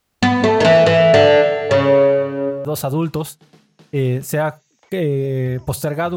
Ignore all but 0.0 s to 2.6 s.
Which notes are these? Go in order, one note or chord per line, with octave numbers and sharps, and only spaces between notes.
B3
A3
D#3
E3
E3
D3
C#3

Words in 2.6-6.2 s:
dos adultos, eh, se ha eh, postergado